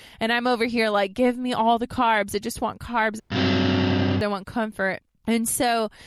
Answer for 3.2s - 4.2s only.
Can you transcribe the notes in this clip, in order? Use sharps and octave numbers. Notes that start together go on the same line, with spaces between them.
G2 C3 F#3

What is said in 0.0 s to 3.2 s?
And I'm over here like, give me all the carbs. I just want carbs.